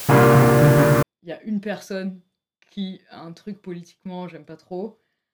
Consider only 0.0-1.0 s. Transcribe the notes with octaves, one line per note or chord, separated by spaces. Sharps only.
C2 A#2 C#3 G3 A#3 D4
C3
D3
C#3